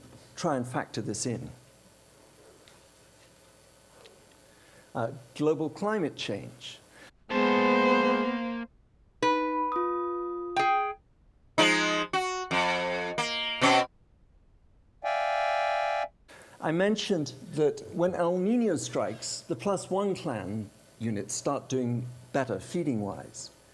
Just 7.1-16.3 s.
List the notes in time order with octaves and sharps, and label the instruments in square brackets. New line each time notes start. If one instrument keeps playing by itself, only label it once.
[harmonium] G#3 [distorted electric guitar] A#3 A5 [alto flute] B3 [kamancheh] C5
[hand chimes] D#4 [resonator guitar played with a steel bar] B4
[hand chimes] F4 D#6
[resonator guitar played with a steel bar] G#4 G5
[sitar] F3 G#3 D#4
F#4
F2
A#3
B2 C4 C#4
[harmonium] D5 E5 F5 G5 G#5